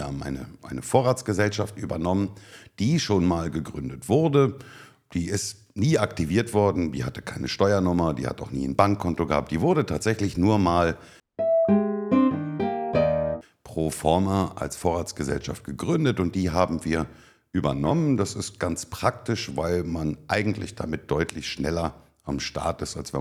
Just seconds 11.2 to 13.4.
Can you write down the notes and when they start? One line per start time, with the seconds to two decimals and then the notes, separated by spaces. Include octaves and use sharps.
11.39 E5
11.68 G#3 G4
12.11 C4 D4 D5
12.31 D#3 D4
12.60 A#3 G4
12.93 D#2 D#3 D5 D#5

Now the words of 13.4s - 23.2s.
pro forma als Vorratsgesellschaft gegründet und die haben wir übernommen. Das ist ganz praktisch, weil man eigentlich damit deutlich schneller am Start ist, als wenn